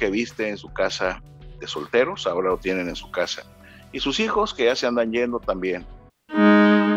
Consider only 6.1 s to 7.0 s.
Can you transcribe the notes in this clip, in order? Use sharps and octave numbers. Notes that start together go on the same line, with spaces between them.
G#3 D#4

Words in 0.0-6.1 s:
que viste en su casa de solteros, ahora lo tienen en su casa Y sus hijos, que ya se andan yendo también,